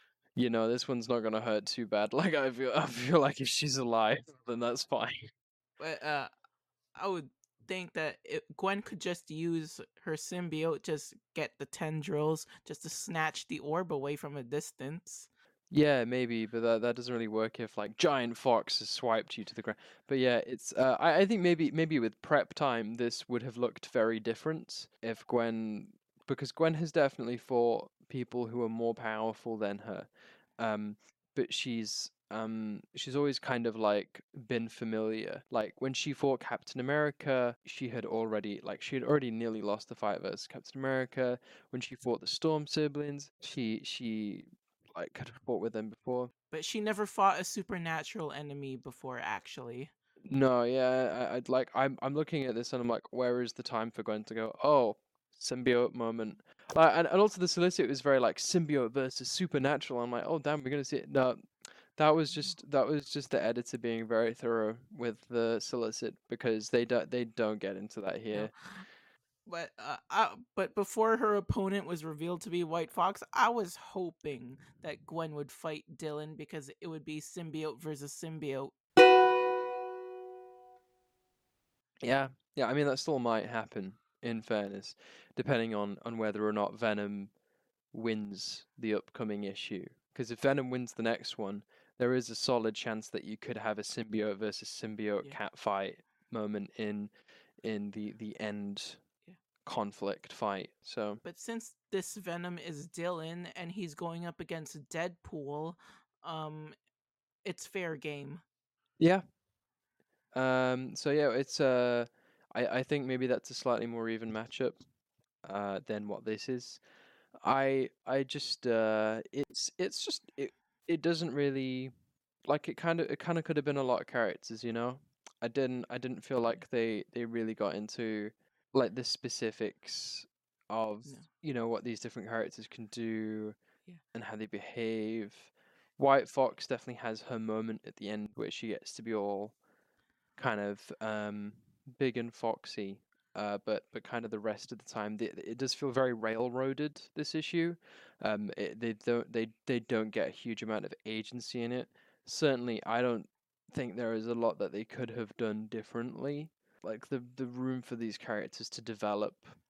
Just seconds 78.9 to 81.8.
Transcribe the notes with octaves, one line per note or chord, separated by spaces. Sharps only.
F#4 B4